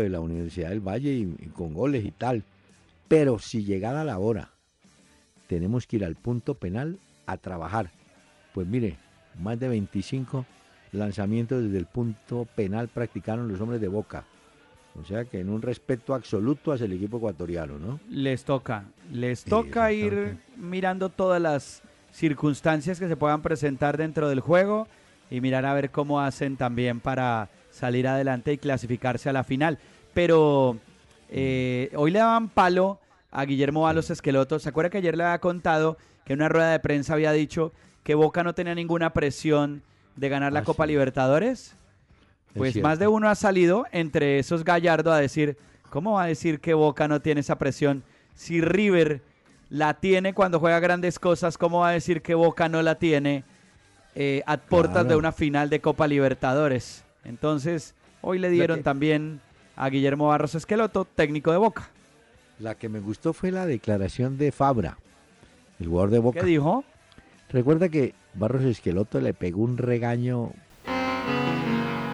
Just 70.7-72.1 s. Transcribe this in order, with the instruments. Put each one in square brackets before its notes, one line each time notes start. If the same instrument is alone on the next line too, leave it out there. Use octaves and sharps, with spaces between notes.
[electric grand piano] F#2 [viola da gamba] C4
[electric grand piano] F#2
[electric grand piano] C#3 [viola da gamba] B3
[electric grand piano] E3
[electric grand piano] F#2 [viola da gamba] A#3
[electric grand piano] F#2